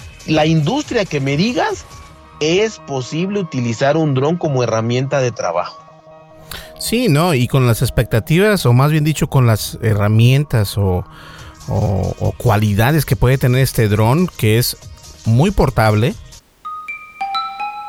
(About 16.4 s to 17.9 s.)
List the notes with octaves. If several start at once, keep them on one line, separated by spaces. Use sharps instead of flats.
D#6
D7
G5
E6
G#5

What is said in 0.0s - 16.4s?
la industria que me digas, es posible utilizar un dron como herramienta de trabajo. Sí, ¿no? Y con las expectativas, o más bien dicho, con las herramientas o, o cualidades que puede tener este dron, que es muy portable,